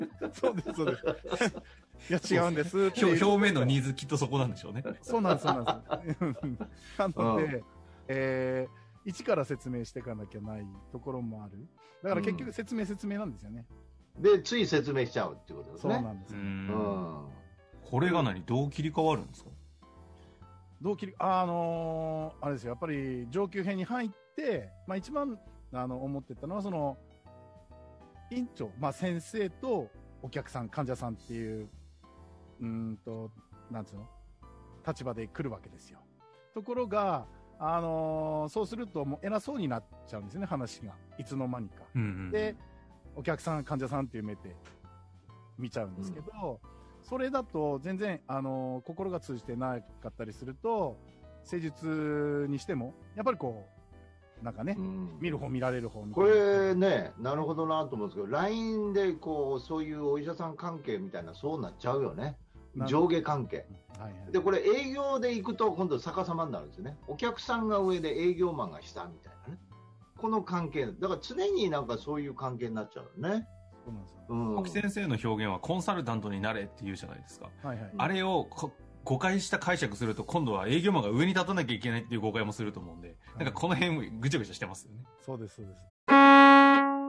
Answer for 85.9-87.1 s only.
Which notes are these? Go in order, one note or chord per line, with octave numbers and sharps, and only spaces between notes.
C#4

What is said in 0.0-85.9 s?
そうです、そうです。いや、違うんですっていう。表表面のニーズきっとそこなんでしょうね。そうなんです、そうなんです。なので、えー、一から説明していかなきゃないところもある。だから結局説明説明なんですよね。で、つい説明しちゃうっていうことですね。そうなんですう。。うんん。これが何どう切り替わるんですか？どう切り、あのーあれですよ、やっぱり上級編に入って、まあ一番、あの、思ってたのは、その、院長、まあ先生とお客さん、患者さんっていう、うーんと、なんつうの？立場で来るわけですよ。ところが、あのーそうするともう偉そうになっちゃうんですね、話が。いつの間にか。うんうん。で、お客さん、患者さんっていう目で見ちゃうんですけど、それだと全然、あの、心が通じてなかったりすると、施術にしても、やっぱりこう、なんかね、うん見る方見られる方こ。れね、なるほどなと思うんですけど、LINE でこう、そういうお医者さん関係みたいな、そうなっちゃうよね。な上下関係。はいはい。で、これ営業で行くと今度逆さまになるんですよね。お客さんが上で営業マンが下みたいなね。この関係。だから常になんかそういう関係になっちゃうよね。そうなんですよ。うん。奥先生の表現はコンサルタントになれって言うじゃないですか。はいはい。あれをこ誤解した解釈すると今度は営業マンが上に立たなきゃいけないっていう誤解もすると思うんで、なんかこの辺ぐちゃぐちゃしてますよね。そうです、そうです。